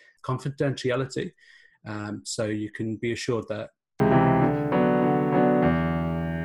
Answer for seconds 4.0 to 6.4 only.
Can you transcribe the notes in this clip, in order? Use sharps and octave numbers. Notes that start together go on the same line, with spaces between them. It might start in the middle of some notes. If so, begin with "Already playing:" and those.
Already playing: C#2 C3 E3 G#3
C3 E3 G#3
D3
F#3 B3 D4
D3
F#3 B3 D4
E2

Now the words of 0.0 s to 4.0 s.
confidentiality, um, so you can be assured that